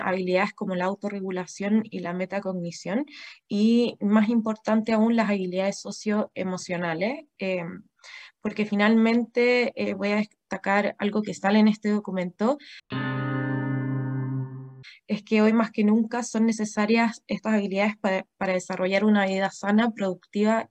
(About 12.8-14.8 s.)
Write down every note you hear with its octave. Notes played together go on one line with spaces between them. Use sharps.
C3 G#3 C4 D4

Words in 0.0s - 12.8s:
habilidades como la autorregulación y la metacognición, y más importante aún, las habilidades socioemocionales. Eh, porque finalmente eh, voy a destacar algo que sale en este documento,